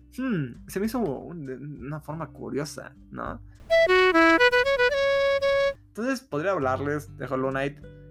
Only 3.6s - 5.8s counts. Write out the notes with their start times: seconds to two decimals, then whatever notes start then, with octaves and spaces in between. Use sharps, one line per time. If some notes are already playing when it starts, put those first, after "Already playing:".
3.70 E5
3.88 F#4
4.13 E4
4.39 B4
4.52 B4
4.65 C#5
4.78 B4
4.90 D5
4.94 C#5
5.41 C#5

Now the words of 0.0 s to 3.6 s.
Hmm, se me hizo de una forma curiosa, ¿no?